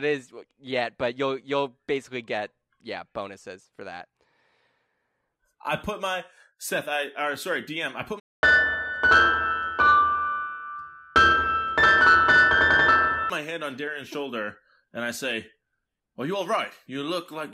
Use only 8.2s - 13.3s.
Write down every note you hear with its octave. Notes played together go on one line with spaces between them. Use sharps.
F#6 A6
F#6
E6 G6
D6 F#6
E6 G6
A6
E6 G6
F#6
E6 G6
F#6 A6
G6
A6
G6
A6
E6 G6